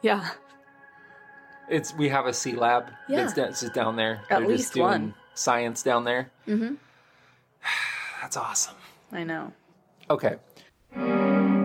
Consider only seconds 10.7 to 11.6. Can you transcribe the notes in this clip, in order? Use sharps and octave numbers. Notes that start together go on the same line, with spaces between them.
D#3 G3 A#3 B3 C#4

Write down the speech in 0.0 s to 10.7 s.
Yeah. It's we have a sea lab Yeah. that's, down there. At They're least just doing one. science down there. Mm-hmm. That's awesome. I know. Okay,